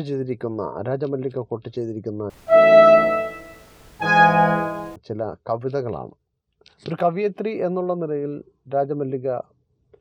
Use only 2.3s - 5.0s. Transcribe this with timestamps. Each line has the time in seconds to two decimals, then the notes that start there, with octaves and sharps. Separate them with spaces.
2.50 F#2 E3 A3 D#4 E5
4.01 G#2 E3 G#3 G#5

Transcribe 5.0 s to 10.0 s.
ചില കവിതകളാണ്. ഒരു കവിയത്രി എന്നുള്ള നിലയിൽ രാജമല്ലിക